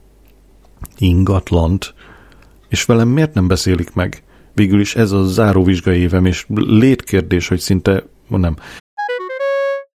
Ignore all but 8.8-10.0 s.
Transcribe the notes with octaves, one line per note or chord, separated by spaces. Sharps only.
G#5
B4
F#4
C5
C#5